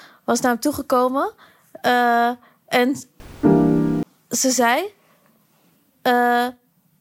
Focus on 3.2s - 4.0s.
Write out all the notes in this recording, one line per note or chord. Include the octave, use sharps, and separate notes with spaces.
E3 G3 A#3 D4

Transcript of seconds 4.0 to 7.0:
ze zei: eh,